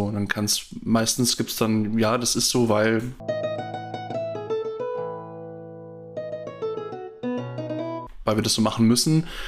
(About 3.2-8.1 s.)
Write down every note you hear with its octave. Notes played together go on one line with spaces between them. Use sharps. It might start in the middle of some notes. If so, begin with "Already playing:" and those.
Already playing: A2 E3
D#5
D#5
F#5
F#5
F#5
F#5
E5
G#4
A4
A4
B4
A2 E3
D#5
D#5
C#5
A4
G#4
F#4
B3
B2 C#4
D#4
D#4
E4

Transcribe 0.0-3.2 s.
Und dann kann es, meistens gibt es dann, ja, das ist so, weil,